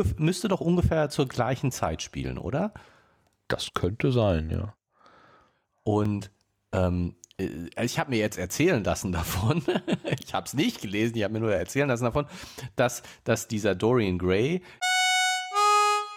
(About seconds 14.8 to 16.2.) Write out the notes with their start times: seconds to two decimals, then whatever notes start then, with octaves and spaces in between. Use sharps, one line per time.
14.83 F#5
15.54 G#4